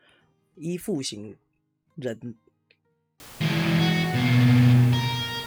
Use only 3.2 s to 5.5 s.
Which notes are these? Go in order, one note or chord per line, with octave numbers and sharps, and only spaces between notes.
E3 G#3
F#4
B2 A#3
A#4